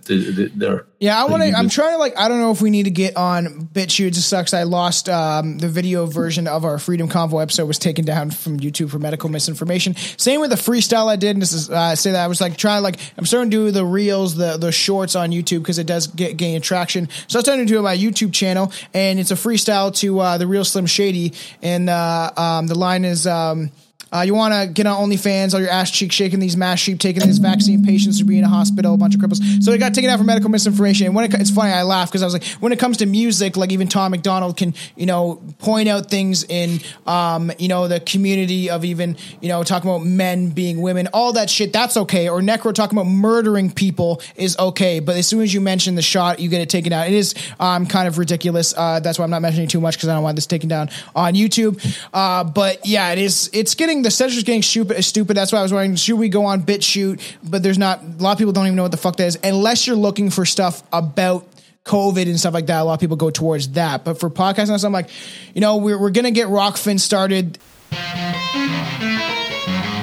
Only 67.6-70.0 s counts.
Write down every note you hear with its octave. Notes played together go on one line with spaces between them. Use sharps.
F3
F3
C5
C#4
E2
C3
A3
E4
A#4
C#5
F#2
G#2